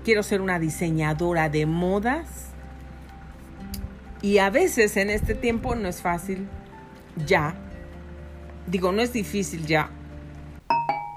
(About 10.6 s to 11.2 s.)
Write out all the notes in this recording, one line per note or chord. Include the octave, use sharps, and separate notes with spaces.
A#5
G#5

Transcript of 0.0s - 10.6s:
Quiero ser una diseñadora de modas. Y a veces en este tiempo no es fácil ya. Digo, no es difícil ya